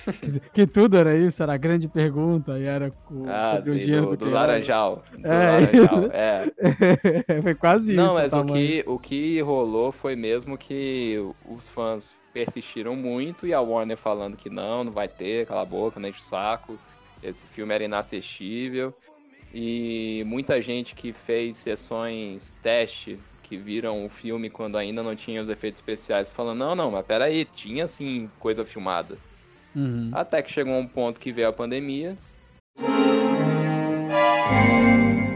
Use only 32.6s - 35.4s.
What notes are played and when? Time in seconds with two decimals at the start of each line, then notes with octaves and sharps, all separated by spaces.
32.81 C#3 A3 C4 G#4 A#4
33.34 D#3
34.10 D5 F5 G#5 B5
34.48 G#1 G#2 A#3 C4 C7 C#7
34.87 G2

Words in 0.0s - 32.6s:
que, que tudo era isso, era a grande pergunta, e era o, Ah, sobre o sim, dinheiro do, do, do Laranjal. Do É, Laranjal, é. foi quase Não, isso mas o que, o que rolou foi mesmo que os fãs persistiram muito e a Warner falando que não, não vai ter, cala a boca, não enche o saco. Esse filme era inassistível. E muita gente que fez sessões teste, que viram o filme quando ainda não tinha os efeitos especiais, falando, não, não, mas peraí, tinha sim coisa filmada. Uhum. Até que chegou um ponto que veio a pandemia